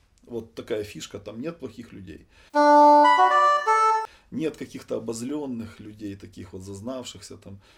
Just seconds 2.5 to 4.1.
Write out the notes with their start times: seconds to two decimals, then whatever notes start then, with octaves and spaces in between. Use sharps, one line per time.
2.55 D4
3.04 B5
3.18 F#4
3.30 D5
3.67 A4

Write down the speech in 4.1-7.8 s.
Нет каких-то обозленных людей, таких вот зазнавшихся там.